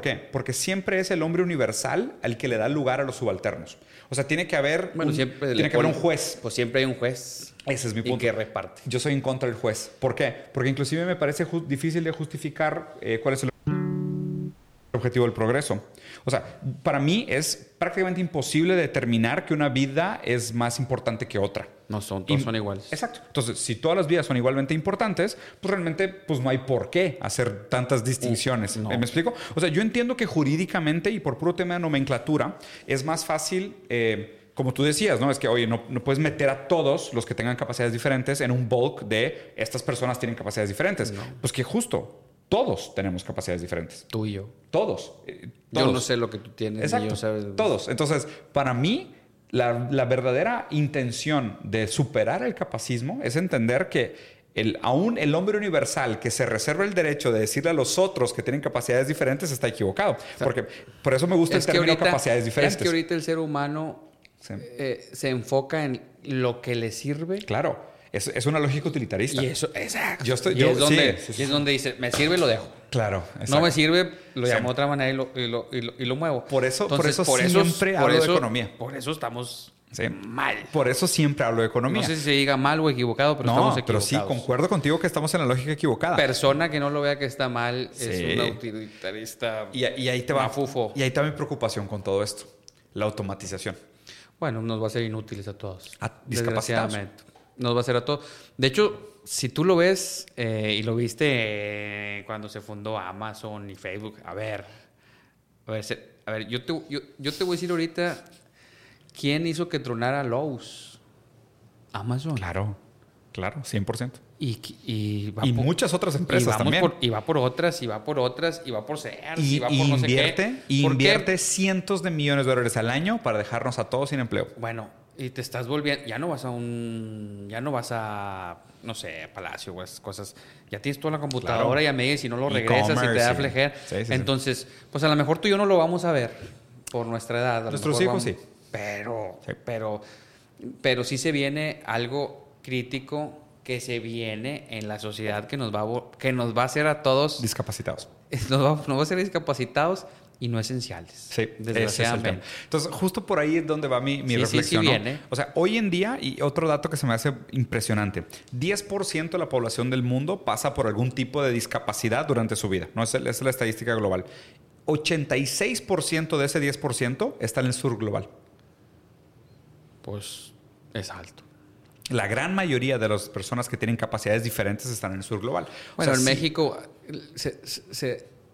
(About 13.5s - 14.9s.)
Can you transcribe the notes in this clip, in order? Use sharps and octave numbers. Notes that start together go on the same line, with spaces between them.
D3 F#3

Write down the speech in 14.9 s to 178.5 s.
objetivo del progreso. O sea, para mí es prácticamente imposible determinar que una vida es más importante que otra. No son, todos Y- son iguales. Exacto. Entonces, si todas las vidas son igualmente importantes, pues realmente pues no hay por qué hacer tantas distinciones. No. ¿Me explico? O sea, yo entiendo que jurídicamente y por puro tema de nomenclatura es más fácil, eh, como tú decías, ¿no? Es que, oye, no, no puedes meter a todos los que tengan capacidades diferentes en un bulk de estas personas tienen capacidades diferentes. Pues que justo, todos tenemos capacidades diferentes. Tú y yo. Todos. eh, Yo todos. no sé lo que tú tienes. Exacto. yo sé- Todos. Entonces, para mí, la, la verdadera intención de superar el capacismo es entender que el, aún el hombre universal que se reserva el derecho de decirle a los otros que tienen capacidades diferentes está equivocado. Porque por eso me gusta Es el término ahorita, capacidades diferentes. es que ahorita el ser humano Sí. eh, se enfoca en lo que le sirve. Claro, es, es una lógica utilitarista. Y eso, exacto. Yo estoy- y, yo- es donde, sí, sí, sí. y es donde dice, me sirve, lo dejo. Claro, No me sirve, lo llamo de otra manera y lo, y lo, y lo- y lo muevo. Por eso- por eso siempre hablo de economía. Por eso estamos Sí. mal. Por eso siempre hablo de economía. No sé si se diga mal o equivocado, pero No, estamos pero equivocados. sí, concuerdo contigo que estamos en la lógica equivocada. Persona que no lo vea que está mal es un utilitarista. y, y ahí te va. Mafufo. Y ahí está mi preocupación con todo esto. La automatización. Bueno, nos va a ser inútiles a todos. A. Desgraciadamente. Nos va a hacer a todos. De hecho, si tú lo ves eh, y lo viste eh, cuando se fundó Amazon y Facebook, a ver, a ver, se- a ver yo, te, yo, yo te voy a decir ahorita quién hizo que tronara Lowe's. Amazon. Claro, claro, 100%. Y, y, va Y por- muchas otras y empresas vamos también. por- y va por otras, y va por otras, y va por Sears, y, Y, va por y no sé qué. invierte, y ¿Por qué? invierte cientos de millones de dólares al año para dejarnos a todos sin empleo. Bueno, y te estás volviendo, ya no vas a un, ya no vas a, no sé, Palacio o esas cosas. Ya tienes toda la computadora Claro. y a medio, si no lo regresas y te da E-commerce, sí. Entonces, pues a lo mejor tú y yo no lo vamos a ver por nuestra edad. a Nuestros hijos vamos- sí. Pero, Sí. pero, pero sí se viene algo crítico que se viene en la sociedad que nos va a, que nos va a hacer a todos Discapacitados. nos va, nos va a ser discapacitados y no esenciales. Sí, desgraciadamente. Entonces, justo por ahí es donde va mi, mi reflexión. O sea, hoy en día, y otro dato que se me hace impresionante, 10% de la población del mundo pasa por algún tipo de discapacidad durante su vida. ¿no? Esa es la estadística global. 86% de ese 10% está en el sur global. Pues es alto. La gran mayoría de las personas que tienen capacidades diferentes están en el sur global. Bueno, en México se, se,